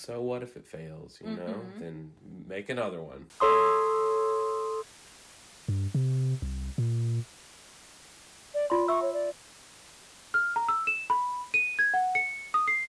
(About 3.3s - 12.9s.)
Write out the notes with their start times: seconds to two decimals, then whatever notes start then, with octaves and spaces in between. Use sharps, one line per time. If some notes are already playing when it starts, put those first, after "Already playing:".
3.40 A4 C#5 C6 D#6
5.68 G2
5.95 C3
6.42 C2
6.78 A#2
8.54 D5
8.70 F4 D5 C6
8.88 E5 C#6 E6
9.02 C#5
9.13 D5
10.34 F6
10.56 A#5
10.68 E6
10.87 E7
11.10 B5
11.54 D#7
11.79 G#6
11.94 F#5
12.15 C#7
12.54 D#6
12.68 C7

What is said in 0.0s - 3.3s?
So what if it fails? You know, then make another one.